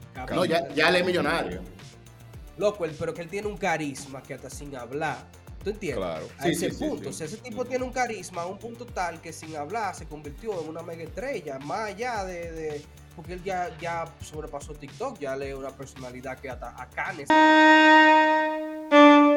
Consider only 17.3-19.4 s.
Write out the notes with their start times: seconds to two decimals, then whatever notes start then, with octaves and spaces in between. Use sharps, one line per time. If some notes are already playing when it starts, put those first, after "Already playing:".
Already playing: D#4
18.92 D4